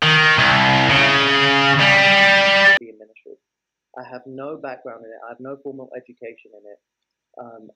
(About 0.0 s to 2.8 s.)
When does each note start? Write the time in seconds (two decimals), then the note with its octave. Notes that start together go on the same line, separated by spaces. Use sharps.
0.03 D#3
0.39 C2
0.90 C#3
1.80 G3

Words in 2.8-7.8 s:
be in ministry. I have no background in it. I have no formal education in it. Um,